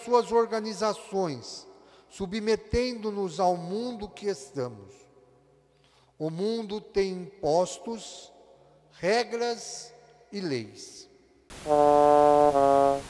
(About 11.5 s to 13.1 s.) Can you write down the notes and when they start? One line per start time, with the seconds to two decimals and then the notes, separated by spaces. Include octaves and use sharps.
11.68 D3
12.51 C#3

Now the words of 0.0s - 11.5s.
suas organizações, submetendo-nos ao mundo que estamos. O mundo tem impostos, regras e leis.